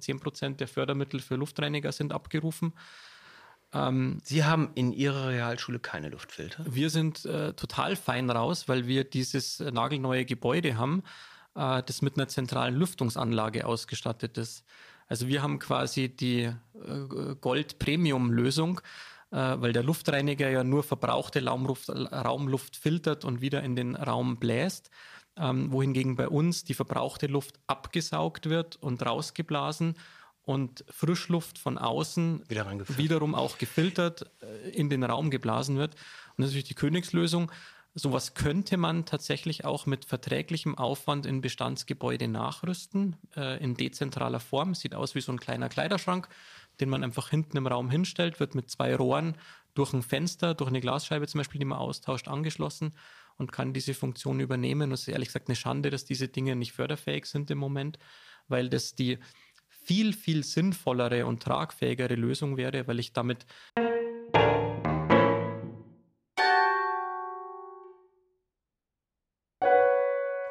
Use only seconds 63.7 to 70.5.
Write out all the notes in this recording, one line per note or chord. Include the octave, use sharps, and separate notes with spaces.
A#3
A1 D2 A3 D4 A#4 G#5
D#2
A2 E3 F3 A#3 C#4 E4
F#4 G4 A5
B4 C#5 F#5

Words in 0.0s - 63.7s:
10 Prozent der Fördermittel für Luftreiniger sind abgerufen. Ähm, Sie haben in Ihrer Realschule keine Luftfilter? Wir sind äh, total fein raus, weil wir dieses nagelneue Gebäude haben, äh, das mit einer zentralen Lüftungsanlage ausgestattet ist. Also wir haben quasi die äh, Gold-Premium-Lösung weil der Luftreiniger ja nur verbrauchte Raumluft, Raumluft filtert und wieder in den Raum bläst. Ähm, wohingegen bei uns die verbrauchte Luft abgesaugt wird und rausgeblasen und Frischluft von außen wiederum auch gefiltert äh, in den Raum geblasen wird. Und das ist natürlich die Königslösung. Sowas könnte man tatsächlich auch mit verträglichem Aufwand in Bestandsgebäude nachrüsten, äh, in dezentraler Form. Sieht aus wie so ein kleiner Kleiderschrank den man einfach hinten im Raum hinstellt, wird mit zwei Rohren durch ein Fenster, durch eine Glasscheibe zum Beispiel, die man austauscht, angeschlossen und kann diese Funktion übernehmen. Es ist ehrlich gesagt eine Schande, dass diese Dinge nicht förderfähig sind im Moment, weil das die viel, viel sinnvollere und tragfähigere Lösung wäre, weil ich damit